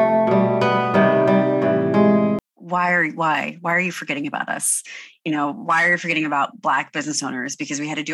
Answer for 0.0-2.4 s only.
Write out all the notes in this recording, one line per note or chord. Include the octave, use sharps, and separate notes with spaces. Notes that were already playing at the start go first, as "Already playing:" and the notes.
Already playing: C3 F3 A3
B2 G3
B3
C3 D#3 G3
G3
A2 E3 G3
G#3